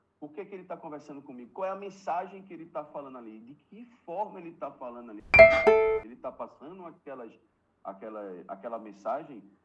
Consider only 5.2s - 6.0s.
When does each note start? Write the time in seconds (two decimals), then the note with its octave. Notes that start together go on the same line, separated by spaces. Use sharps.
5.34 D7
5.39 E5 C7
5.67 A4